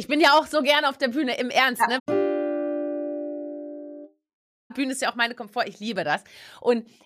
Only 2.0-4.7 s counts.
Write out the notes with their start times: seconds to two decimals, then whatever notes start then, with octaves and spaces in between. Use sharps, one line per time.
2.08 D4 F4 G4